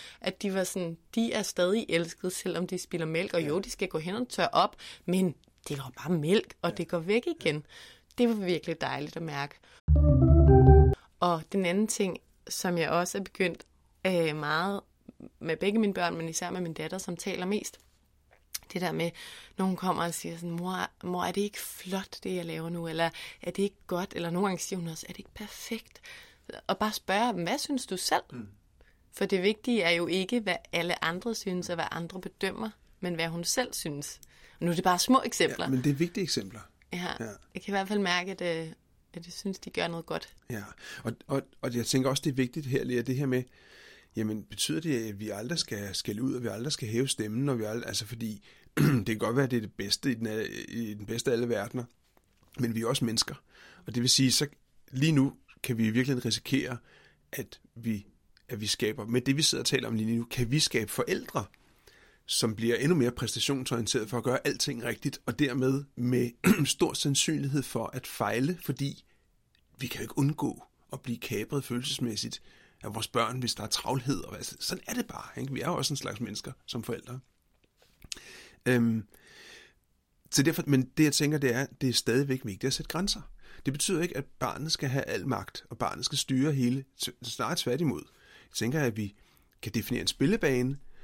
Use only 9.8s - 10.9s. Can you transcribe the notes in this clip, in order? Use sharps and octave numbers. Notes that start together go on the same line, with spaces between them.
D2
D4
C3
E4
D2
C3 G4
D2 G4